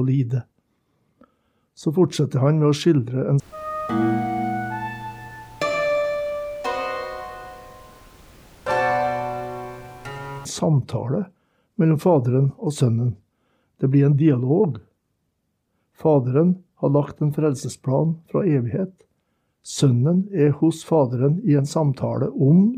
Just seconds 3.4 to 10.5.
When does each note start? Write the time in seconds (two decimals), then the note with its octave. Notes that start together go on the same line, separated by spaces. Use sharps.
3.53 D#5
3.89 A#2 G#3 A#3 E4 F#5
4.71 A5
5.61 D5
6.64 F#4 B4 C5 D#5
8.66 B2 F#4 C5 D5 A5
10.05 C#3